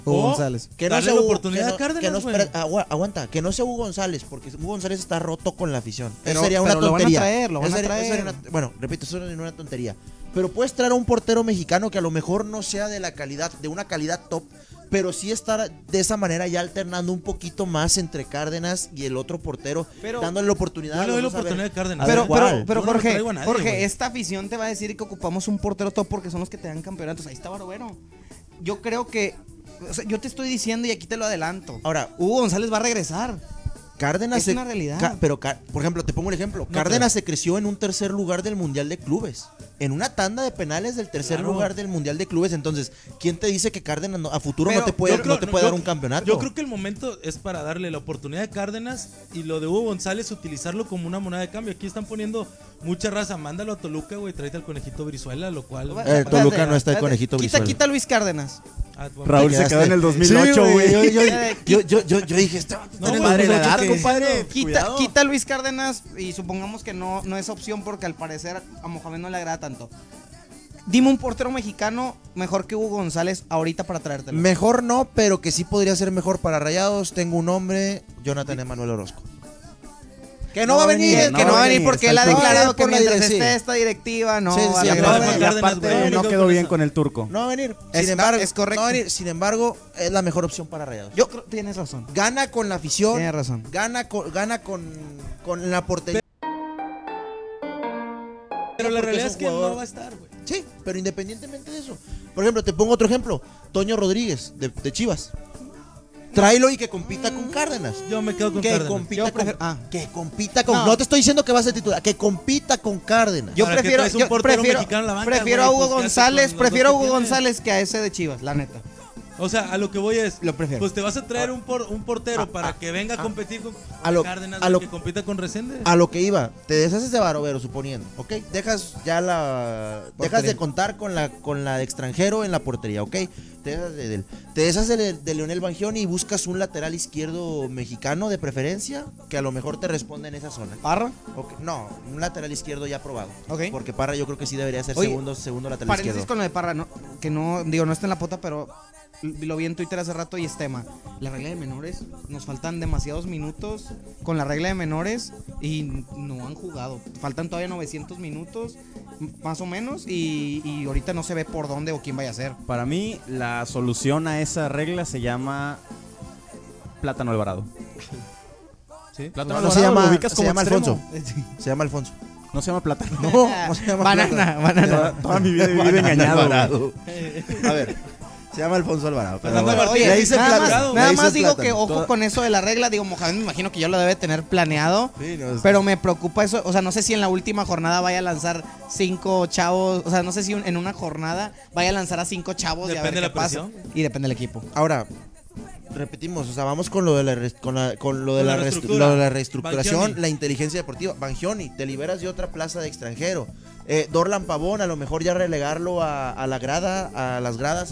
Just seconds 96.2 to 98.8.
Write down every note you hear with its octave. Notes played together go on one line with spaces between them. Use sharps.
D#4
G5
A4
D4
A#3
G#5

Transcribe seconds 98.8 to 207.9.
Pero la porque realidad es que no va a estar, güey. Sí, pero independientemente de eso. Por ejemplo, te pongo otro ejemplo. Toño Rodríguez, de, de Chivas. Tráelo y que compita con Cárdenas. Yo me quedo con Que Cárdenas. compita, Yo con, ah. que compita con. No. No. te estoy diciendo que va a ser titular, que compita con Cárdenas. Yo ¿Para qué prefiero, yo portero prefiero, mexicano en la banca, prefiero a? Hugo Pues, ¿qué haces González, prefiero a Hugo? González que a ese de Chivas, la neta. O sea, a lo que voy es. Lo prefiero. Pues te vas a traer un, por- un portero para que venga a competir con, a lo- Cárdenas, a lo- que compita con Resende. A lo que iba, te deshaces de Barovero, suponiendo, ¿ok? Dejas ya la. Dejas de contar con la, con la de extranjero en la portería, ¿ok? Te deshaces de. Te deshaces de, de Leonel Bangioni y buscas un lateral izquierdo mexicano de preferencia que a lo mejor te responda en esa zona. Parra. Ok, No, un lateral izquierdo ya probado. Ok. Porque Parra yo creo que sí debería ser Oye, segundo, segundo lateral izquierdo. con lo de Parra, ¿no? que no, digo, no está en la pota, pero lo vi en Twitter hace rato y es tema. La regla de menores, nos faltan demasiados minutos con la regla de menores y no han jugado. Faltan todavía 900 minutos, más o menos, y, y ahorita no se ve por dónde o quién vaya a ser. Para mí, la solución a esa regla se llama Plátano Alvarado. ¿Sí? Plátano No, no se Alvarado, llama, lo ubicas se como llama extremo. Alfonso. Se llama Alfonso. No se llama Plátano. No, no se llama Banana, Plata. banana. Toda, toda mi vida he vivido engañado. Alvarado. A ver, se llama Alfonso Alvarado. pero Fernando bueno. Le dice nada plátano, más, nada más digo plátano. que ojo Toda- con eso de la regla. Digo, Mohamed me imagino que ya lo debe tener planeado. Sí, no, es- Pero me preocupa eso, o sea, no sé si en la última jornada vaya a lanzar cinco chavos, o sea, no sé si un- en una jornada vaya a lanzar a cinco chavos y a ver Depende de qué la pasa. presión. Y depende del equipo. Ahora, repetimos, o sea, vamos con lo de la, con la- con lo de la, la restru- reestructura. lo de la reestructuración, Bangioni. la inteligencia deportiva. Bangioni, te liberas de otra plaza de extranjero. Eh, Dorlan Pavón, a lo mejor ya relegarlo a, a la grada, a las gradas,